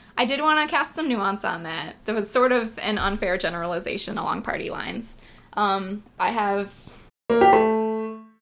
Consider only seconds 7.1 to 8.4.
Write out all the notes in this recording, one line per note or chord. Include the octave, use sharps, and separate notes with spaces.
A#3
G4
A3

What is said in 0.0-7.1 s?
I did want to cast some nuance on that. There was sort of an unfair generalization along party lines. Um, I have